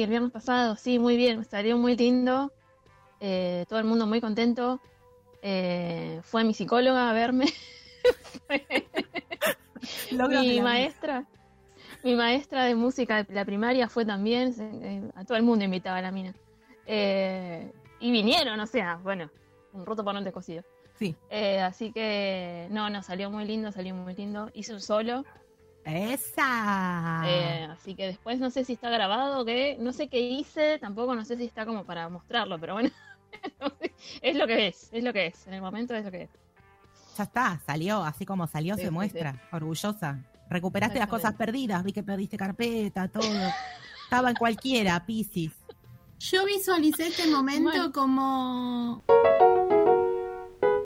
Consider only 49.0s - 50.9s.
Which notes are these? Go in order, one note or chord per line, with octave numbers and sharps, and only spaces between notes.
A#4 C#5
C#5 E5
F#4 A#4
F#4
E4 G#4
F#4 A#4
G#4 B4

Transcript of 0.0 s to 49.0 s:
el viernes pasado, sí, muy bien, salió muy lindo. Eh, todo el mundo muy contento. Eh, fue mi psicóloga a verme. Mi maestra, mi maestra de música de la primaria fue también. eh, a todo el mundo invitaba a la mina. Eh, y vinieron, o sea, bueno, un roto para un descosido. Sí. Eh, así que, no, no, salió muy lindo, salió muy lindo. Hice un solo. Esa. Eh, así que después no sé si está grabado o qué, no sé qué hice, tampoco no sé si está como para mostrarlo, pero bueno, es lo que es, es lo que es, en el momento es lo que es. ya está, salió, así como salió Sí, se sí, muestra, orgullosa. Recuperaste las cosas perdidas, vi que perdiste carpeta, todo. Estaba en cualquiera, Piscis. Yo visualicé este momento Bueno. como